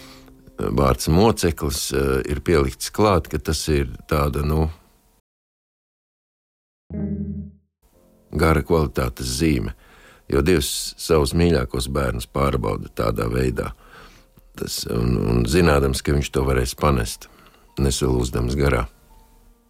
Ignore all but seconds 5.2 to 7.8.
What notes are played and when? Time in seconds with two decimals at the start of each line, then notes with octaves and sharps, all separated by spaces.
6.90 E2
6.94 G#3
6.97 D#3
7.00 G3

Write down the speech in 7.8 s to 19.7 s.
gara kvalitātes zīme. Jo Dievs savus mīļākos bērnus pārbauda tādā veidā. Tas, un, un zinādams, ka viņš to varēs panest, nesalūzdams garā.